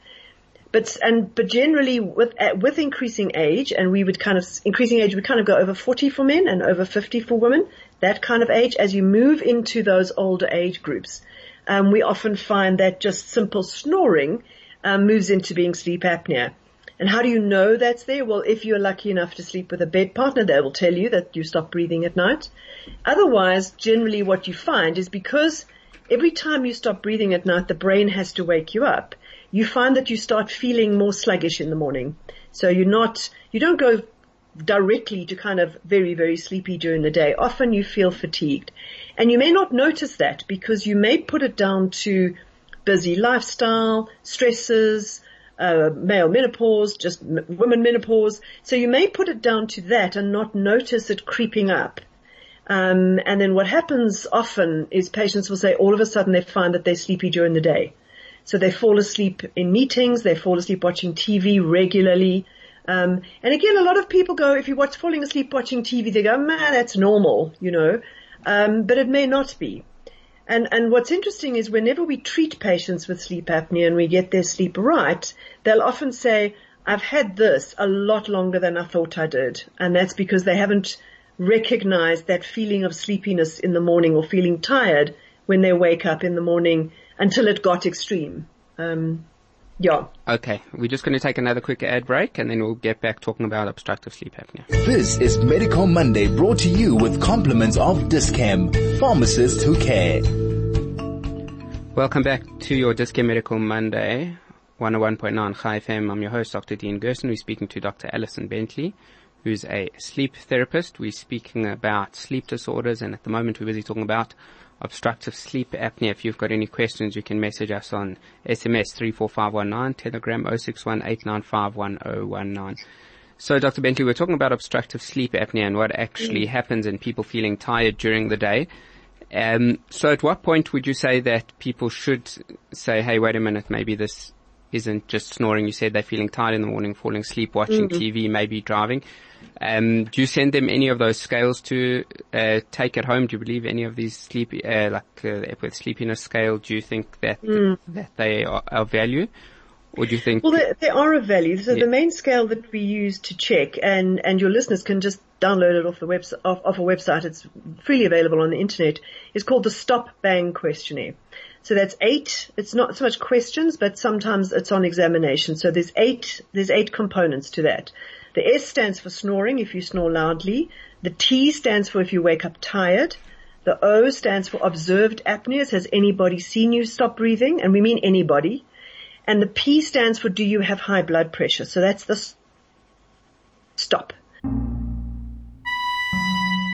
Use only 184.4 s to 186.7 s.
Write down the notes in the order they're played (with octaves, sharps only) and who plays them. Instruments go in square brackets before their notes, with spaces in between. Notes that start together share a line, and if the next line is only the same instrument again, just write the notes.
[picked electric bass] A#1 A#2 C4
[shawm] B5
[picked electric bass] F#3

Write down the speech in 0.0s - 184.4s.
But, and, but generally with, with increasing age, and we would kind of, increasing age we kind of go over 40 for men and over 50 for women, that kind of age, as you move into those older age groups, um, we often find that just simple snoring um, moves into being sleep apnea. And how do you know that's there? Well, if you're lucky enough to sleep with a bed partner, they will tell you that you stop breathing at night. Otherwise, generally what you find is because every time you stop breathing at night, the brain has to wake you up. You find that you start feeling more sluggish in the morning. So you're not, you don't go directly to kind of very, very sleepy during the day. Often you feel fatigued and you may not notice that because you may put it down to busy lifestyle, stresses, uh, male menopause, just m- women menopause. So you may put it down to that and not notice it creeping up. Um, and then what happens often is patients will say all of a sudden they find that they're sleepy during the day. So they fall asleep in meetings, they fall asleep watching TV regularly. Um, and again, a lot of people go, if you watch falling asleep watching TV, they go, man, that's normal, you know. Um, but it may not be. And, and what's interesting is whenever we treat patients with sleep apnea and we get their sleep right, they'll often say, I've had this a lot longer than I thought I did. And that's because they haven't recognized that feeling of sleepiness in the morning or feeling tired when they wake up in the morning until it got extreme. Um, yeah. Okay, we're just going to take another quick ad break and then we'll get back talking about obstructive sleep apnea. This is Medical Monday brought to you with compliments of Dis-Chem, pharmacists who care. Welcome back to your Dis-Chem Medical Monday, 101.9 Chai FM. I'm your host, Dr. Dean Gerson. We're speaking to Dr. Allison Bentley, who's a sleep therapist. We're speaking about sleep disorders and at the moment we're busy talking about obstructive sleep apnea. If you've got any questions, you can message us on SMS 34519, Telegram 0618951019. So Dr. Bentley, we're talking about obstructive sleep apnea and what actually mm. happens in people feeling tired during the day. Um, so at what point would you say that people should say, hey, wait a minute, maybe this isn't just snoring. You said they're feeling tired in the morning, falling asleep, watching mm-hmm. TV, maybe driving. Um, do you send them any of those scales to uh, take at home? Do you believe any of these sleep, uh, like uh, with sleepiness scale? Do you think that mm. that they are of value, or do you think? Well, they, they are of value. So yeah. the main scale that we use to check, and and your listeners can just download it off the website off, off a website. It's freely available on the internet. Is called the Stop Bang Questionnaire. So that's eight. It's not so much questions, but sometimes it's on examination. So there's eight, there's eight components to that. The S stands for snoring if you snore loudly. The T stands for if you wake up tired. The O stands for observed apneas. Has anybody seen you stop breathing? And we mean anybody. And the P stands for do you have high blood pressure? So that's the stop.